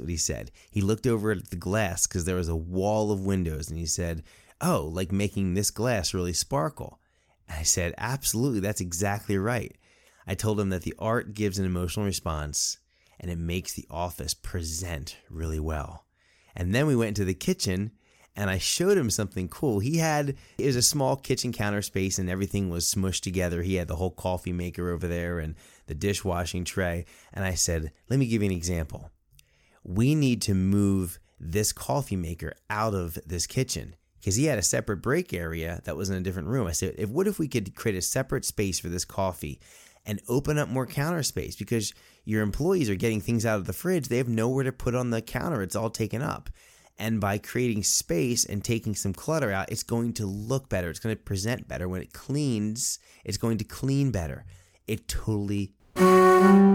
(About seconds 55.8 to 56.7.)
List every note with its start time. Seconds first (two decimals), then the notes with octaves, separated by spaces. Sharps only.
55.97 F#3 F#4
56.41 G3